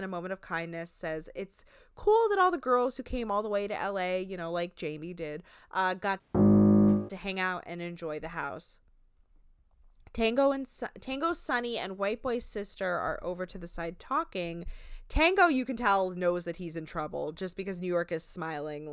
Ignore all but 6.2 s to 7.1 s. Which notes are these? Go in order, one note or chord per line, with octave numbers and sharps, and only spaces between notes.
G#1 G#2